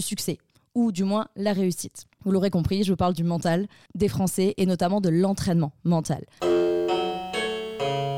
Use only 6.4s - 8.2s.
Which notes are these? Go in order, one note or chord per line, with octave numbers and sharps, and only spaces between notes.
F2 E5
F#3
A3 C#5
C#3